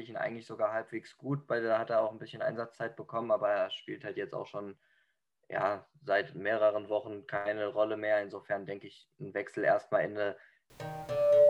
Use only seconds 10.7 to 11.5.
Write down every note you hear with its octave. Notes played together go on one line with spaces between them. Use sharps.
D#3
D3
D3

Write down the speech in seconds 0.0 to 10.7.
ich ihn eigentlich sogar halbwegs gut, weil da hat er auch ein bisschen Einsatzzeit bekommen, aber er spielt halt jetzt auch schon ja, seit mehreren Wochen keine Rolle mehr. Insofern denke ich, ein Wechsel erstmal in eine